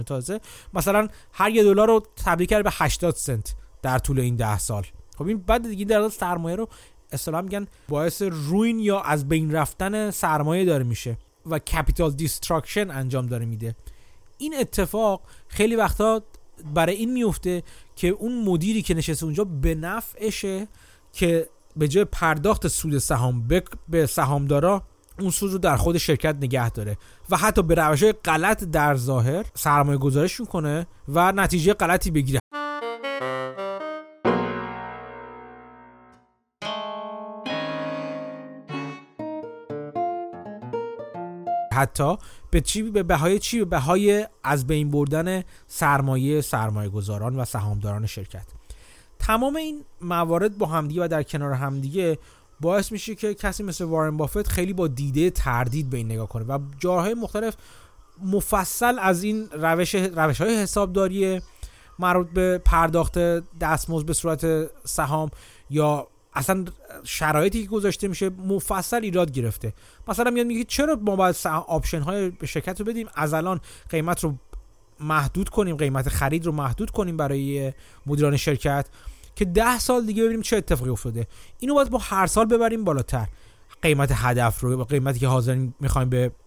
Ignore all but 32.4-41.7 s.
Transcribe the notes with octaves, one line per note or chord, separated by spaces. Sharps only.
D4
A#3
C#4
C3
G3
D#4
B1 F#3 A#3 G#4 B4 C6
G#3 A3
D#3 C4 C#4 D#5 G#5
D3 C#4 F#4
D#4
A#4
D3
F4
F2
G#3
B2
A#4
D5
F3
F5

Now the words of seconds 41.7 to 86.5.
حتی به چی به بهای چی؟ به بهای از بین بردن سرمایه سرمایه گذاران و سهامداران شرکت. تمام این موارد با همدیگه و در کنار همدیگه باعث میشه که کسی مثل وارن بافت خیلی با دیده تردید به این نگاه کنه و جاهای مختلف مفصل از این روش روش های حسابداری مربوط به پرداخت دستمزد به صورت سهام یا اصلا شرایطی که گذاشته میشه مفصل ایراد گرفته. مثلا میاد میگه چرا ما باید آپشن های به شرکت رو بدیم؟ از الان قیمت رو محدود کنیم قیمت خرید رو محدود کنیم برای مدیران شرکت. که ده سال دیگه ببینیم چه اتفاقی افتاده. اینو باید با هر سال ببریم بالاتر. قیمت هدف رو قیمتی که حاضر می‌خوایم به